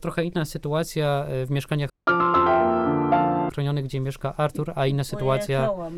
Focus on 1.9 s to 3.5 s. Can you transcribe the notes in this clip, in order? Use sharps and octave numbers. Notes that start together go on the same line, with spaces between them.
F3 D6 F6
C6 E6
F2 C6 E6
E5 G5
A#3
D3
F3 F5 A5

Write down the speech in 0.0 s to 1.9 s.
trochę inna sytuacja e, w mieszkaniach